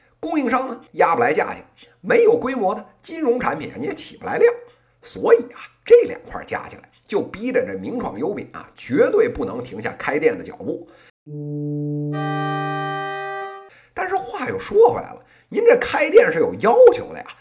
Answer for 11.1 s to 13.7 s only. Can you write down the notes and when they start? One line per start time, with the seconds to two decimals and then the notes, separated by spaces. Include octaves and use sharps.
11.27 D3
12.13 G4 D#5